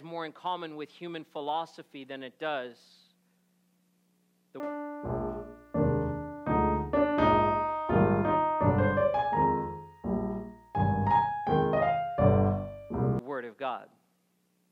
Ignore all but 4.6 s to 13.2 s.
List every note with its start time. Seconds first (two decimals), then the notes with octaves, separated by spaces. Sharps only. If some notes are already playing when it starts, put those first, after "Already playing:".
Already playing: D4
5.03 A#1 A#2 G#3
5.74 F1 D#2 D#3 G#3 D4
6.46 D2 D3 F3 G#3 D#4
6.93 D4
7.17 A#1 G#2 F3 D#4
7.89 A#1 G#2 D#3 G3 F4
8.25 D#4
8.61 G#1 G2 D3 G3 D4
8.78 C5
8.97 D5
9.14 G#5
9.32 F2 D#3 G#3 A#5
10.04 A#1 A#2 G3
10.75 G#1 G2 D#3 G#5
11.07 A#5
11.11 G#5
11.47 F2 D#3 G#3 G5
11.73 D#5
11.82 F5
12.18 G1 G2 D3 D5
12.90 C2 A#2 F3 G#3